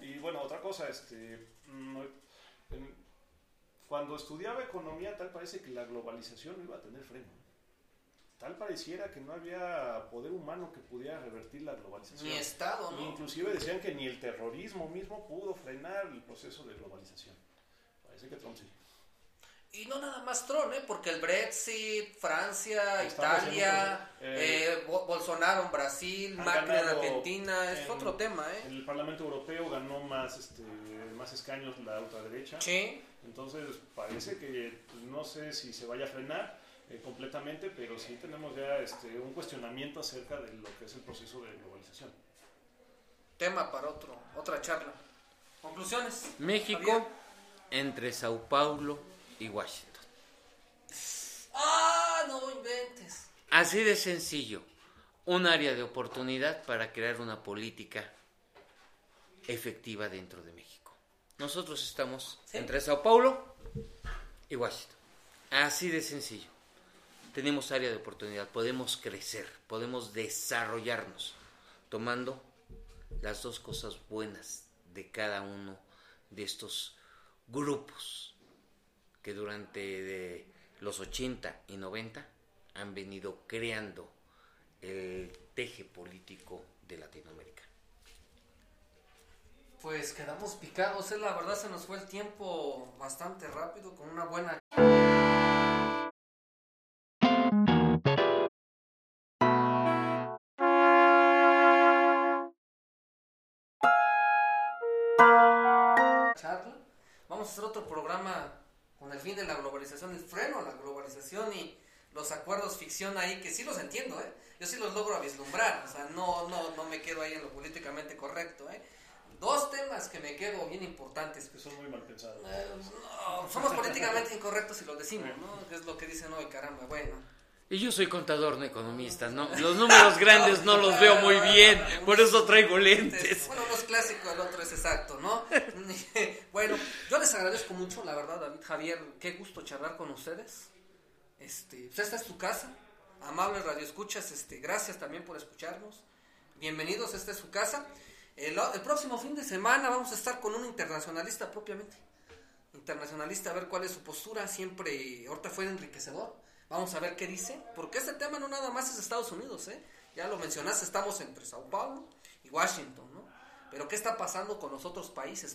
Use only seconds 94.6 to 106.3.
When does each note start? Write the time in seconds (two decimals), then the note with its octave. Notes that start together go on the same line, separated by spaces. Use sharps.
94.77 D2 D4 E4 B4
97.23 A3 B3 C4 G4 C5 F5
97.52 G#3
97.68 E2 D#3 A#3 F#4 G#5
98.05 C#3 G#4 C#5 A5
98.17 F4 G4 G#4 B4 D5 E5
99.41 B2 A3 F#4 B5
99.85 E4
100.61 C#4 F4
103.83 F5 G#5 E6
104.82 A#4
105.18 A#3 B4 F5
105.65 F#5
105.97 C4 A#5